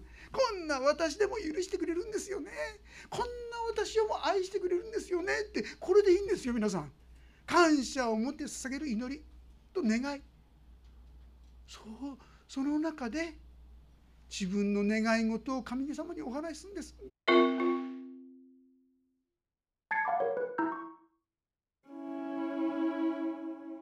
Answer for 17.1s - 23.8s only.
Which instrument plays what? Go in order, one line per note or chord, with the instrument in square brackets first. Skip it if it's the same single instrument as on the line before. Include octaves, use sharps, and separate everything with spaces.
[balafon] C4 F4 A#4 E5
C4 F4
[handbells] A5 G#6 A6 C7 C#7
F5 F#5 B5 D6
A#4 C#5
B4
E4 A#5 E6 G6
C#6
[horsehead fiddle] C#4 E4